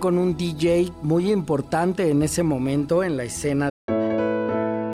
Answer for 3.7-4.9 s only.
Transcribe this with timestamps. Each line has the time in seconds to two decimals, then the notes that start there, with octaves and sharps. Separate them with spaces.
3.88 A2 A3 E4 C#5
4.10 C#5
4.18 B4
4.48 A2 A3 E4 A4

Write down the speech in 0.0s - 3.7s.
con un DJ muy importante en ese momento en la escena